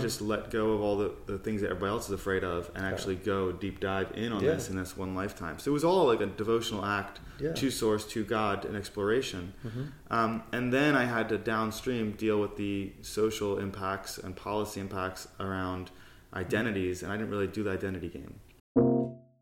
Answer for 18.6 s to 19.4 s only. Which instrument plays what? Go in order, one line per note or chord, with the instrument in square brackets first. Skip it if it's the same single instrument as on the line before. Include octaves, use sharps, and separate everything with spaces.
[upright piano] C3 A#3 F4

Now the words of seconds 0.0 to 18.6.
just let go of all the, the things that everybody else is afraid of and actually go deep dive in on Yeah. this in this one lifetime? So it was all like a devotional act Yeah. to source, to God, and exploration. hmm Um, and then I had to downstream deal with the social impacts and policy impacts around identities, and I didn't really do the identity game.